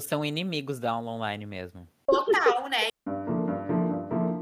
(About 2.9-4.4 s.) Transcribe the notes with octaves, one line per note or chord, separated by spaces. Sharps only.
G2
D3 F3 A#3 E4
G2
D3 F3 A#3 E4
G2
D3 F3 A#3 E4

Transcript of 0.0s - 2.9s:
são inimigos da aula online mesmo. Total, né?